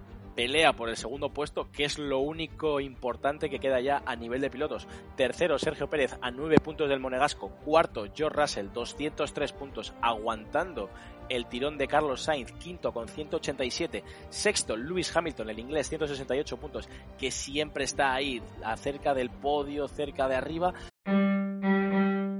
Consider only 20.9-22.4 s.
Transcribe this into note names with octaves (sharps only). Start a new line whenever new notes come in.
G3
G3
G3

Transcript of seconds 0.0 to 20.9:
pelea por el segundo puesto, que es lo único importante que queda ya a nivel de pilotos. Tercero, Sergio Pérez a 9 puntos del Monegasco. Cuarto, George Russell, 203 puntos, aguantando el tirón de Carlos Sainz, quinto con 187, sexto Lewis Hamilton, el inglés, 168 puntos, que siempre está ahí, acerca del podio, cerca de arriba,